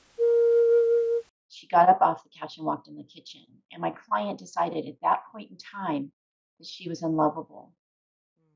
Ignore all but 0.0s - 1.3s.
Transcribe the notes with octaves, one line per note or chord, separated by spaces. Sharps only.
A#4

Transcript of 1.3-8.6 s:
she got up off the couch and walked in the kitchen. And my client decided at that point in time that she was unlovable.